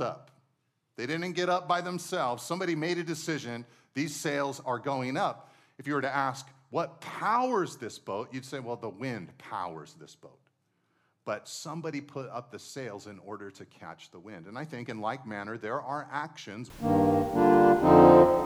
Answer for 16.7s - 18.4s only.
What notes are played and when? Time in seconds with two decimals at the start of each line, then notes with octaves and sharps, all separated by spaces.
16.81 G2 D#3 A#3
17.32 D3 G3 A#3 D4 F4
17.82 F2 D3 F3 C4 D#4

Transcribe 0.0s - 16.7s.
up. They didn't get up by themselves. Somebody made a decision. These sails are going up. If you were to ask, what powers this boat? You'd say, well, the wind powers this boat. But somebody put up the sails in order to catch the wind. And I think, in like manner, there are actions